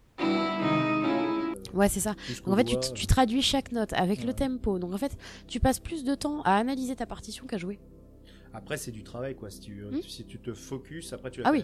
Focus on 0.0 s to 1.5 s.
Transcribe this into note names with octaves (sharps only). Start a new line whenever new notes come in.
G3 B3 D4 E4 F#4
C3 D#3 G#3 D#4
A3 C#4 E4 F4 G#4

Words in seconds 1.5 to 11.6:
euh, ouais, c'est ça. Donc en fait, tu, traduis chaque note avec Ouais. le tempo. Donc en fait, tu passes plus de temps à analyser ta partition qu'à jouer. Après, c'est du travail, quoi. Si tu, Hmm. si tu te focuses, après, tu Ah vas oui.